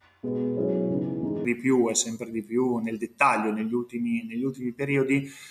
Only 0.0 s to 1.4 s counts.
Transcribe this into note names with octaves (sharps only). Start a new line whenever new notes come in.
B2 G#3 B3
B2 F#3 C#4 E4 G#4
C#3 E3 B3 D#4
D#3 G#3 D#4